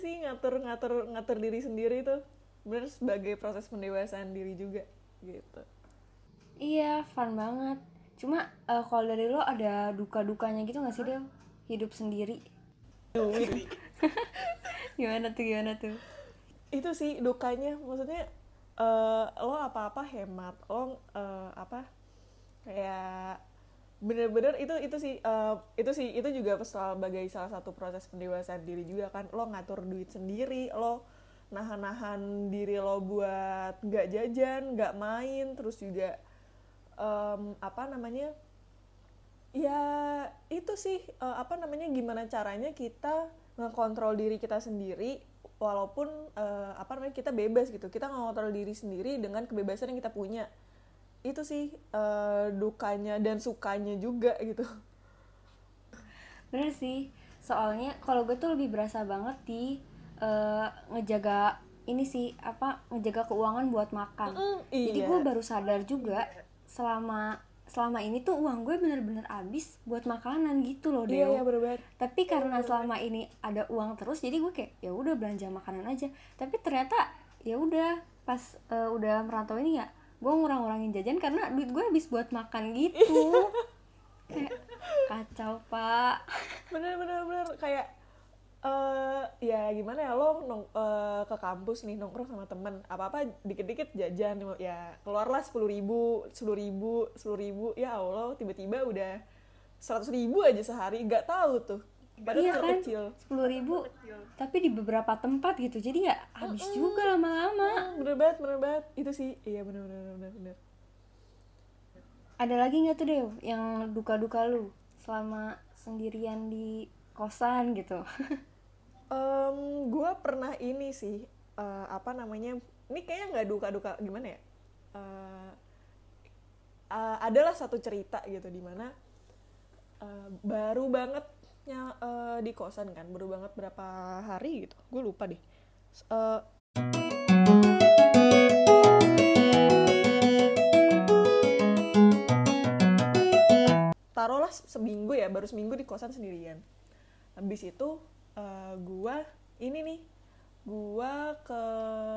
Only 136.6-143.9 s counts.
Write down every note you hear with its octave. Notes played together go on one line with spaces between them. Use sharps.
B2
E4
C#5
F#3
G#3
F#4
E5
C#4
B3
C#5
E5
G#4
B2
E4
C#5
B3
E3
F#4
C#5
B3
B3
C#5
E5
E4
F#3
G#4
B4
C#4
G#3
E4
G#3
C#4
B2
C#4
B2
F#3
B2
F#4
E5
B3
E3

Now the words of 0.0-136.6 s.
sih ngatur ngatur ngatur diri sendiri tuh bener sebagai proses pendewasaan diri juga gitu. Iya fun banget. Cuma eh, kalau dari lo ada duka dukanya gitu nggak sih Del? Hidup sendiri. Gimana tuh gimana tuh? Itu sih dukanya. Maksudnya eh, lo apa-apa hemat. Lo eh, apa? Kayak bener-bener itu itu sih eh, itu sih itu juga sebagai salah satu proses pendewasaan diri juga kan. Lo ngatur duit sendiri lo nahan-nahan diri lo buat nggak jajan nggak main terus juga em, apa namanya ya itu sih eh, apa namanya gimana caranya kita ngekontrol diri kita sendiri walaupun eh, apa namanya kita bebas gitu. Kita ngontrol diri sendiri dengan kebebasan yang kita punya. Itu sih eh, dukanya dan sukanya juga gitu. Bener sih. Soalnya kalau gue tuh lebih berasa banget di eh, ngejaga ini sih apa ngejaga keuangan buat makan. Mm, jadi iya. gue baru sadar juga selama selama ini tuh uang gue bener-bener habis buat makanan gitu loh iya Deo. iya bener banget. Tapi karena selama ini ada uang terus jadi gue kayak ya udah belanja makanan aja. Tapi ternyata ya udah pas eh, udah merantau ini ya gue ngurang-ngurangin jajan karena duit gue habis buat makan gitu. Kayak kacau pak. Bener bener bener. Kayak eh ya gimana ya lo nong, eh, ke kampus nih nongkrong sama temen. Apa apa dikit dikit jajan ya keluarlah sepuluh ribu sepuluh ribu sepuluh ribu. Ya allah tiba-tiba udah seratus ribu aja sehari. Nggak tahu tuh. Padahal iya kan? kecil. sepuluh ribu tapi di beberapa tempat gitu. Jadi ya habis juga lama-lama. Hmm, bener banget bener banget. Itu sih. Iya bener bener bener bener, bener. ada lagi nggak tuh Dew yang duka-duka lu selama sendirian di kosan gitu Em, gue pernah ini sih eh, apa namanya ini kayaknya nggak duka-duka gimana ya? Eh, eh, adalah satu cerita gitu di mana eh, baru banget nya eh, di kosan kan baru banget berapa hari gitu gue lupa deh. Eh,